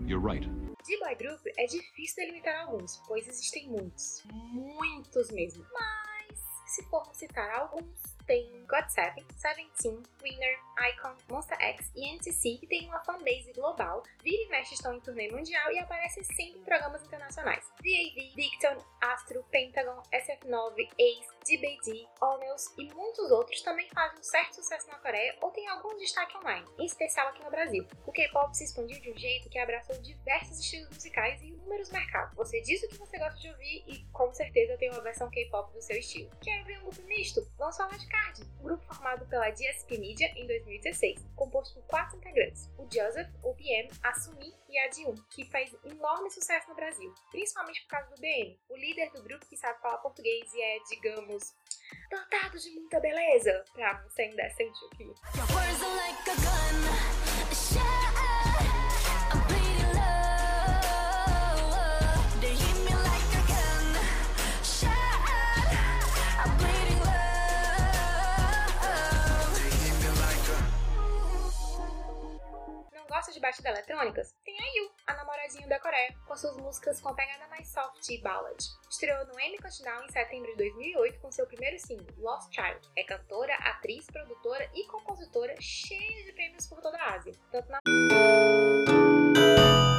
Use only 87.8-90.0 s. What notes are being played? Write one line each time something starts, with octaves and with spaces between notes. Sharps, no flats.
E2 F#6 D7
C#3 A3 D7
E2 C#3 D4
C#3 E4 B4 G6 F#7
F1 C#5 D5 D#6 F#7